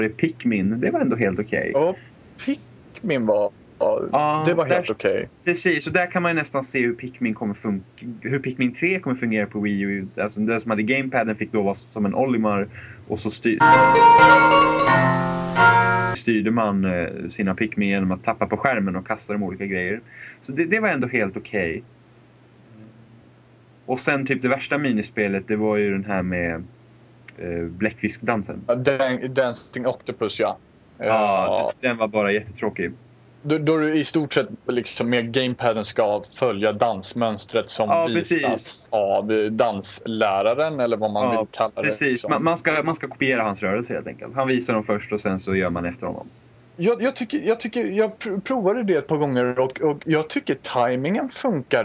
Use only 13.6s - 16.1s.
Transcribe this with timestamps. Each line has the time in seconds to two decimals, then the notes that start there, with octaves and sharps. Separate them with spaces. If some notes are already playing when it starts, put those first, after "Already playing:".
Already playing: C3 D#3 F#3 A#3
13.72 C5
13.95 A#4
14.18 D#3 A#3 C5
14.29 C#5
14.40 C5
14.51 C#5
14.61 C5
14.79 C#5
14.87 C3 F3
15.56 A#2 F#3 A#3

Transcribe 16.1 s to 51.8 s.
styrde man eh, sina Pikmin genom att tappa på skärmen och kasta dem olika grejer. Så det, det var ändå helt okej. Och sen typ det värsta minispelet det var ju den här med eh, bläckfiskdansen. Ja, Dan- Dancing Octopus, ja. Ja, den var bara jättetråkig. Då, då du i stort sett liksom med gamepaden ska följa dansmönstret som Ja, visas precis. av dansläraren eller vad man Ja, vill kalla det. Precis, som. man, man, ska, man ska kopiera hans rörelse helt enkelt. Han visar dem först och sen så gör man efter honom. Jag, jag, tycker, jag, tycker, jag pr- provade det ett par gånger och, och jag tycker tajmingen funkar